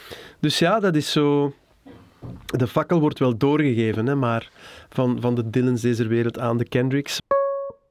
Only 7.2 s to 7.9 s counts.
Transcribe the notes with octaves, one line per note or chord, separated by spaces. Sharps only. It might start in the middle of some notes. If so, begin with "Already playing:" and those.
C#5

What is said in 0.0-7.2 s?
Dus ja, dat is zo... De fakkel wordt wel doorgegeven, hè, maar van, van de Dylans deze wereld aan de Kendricks.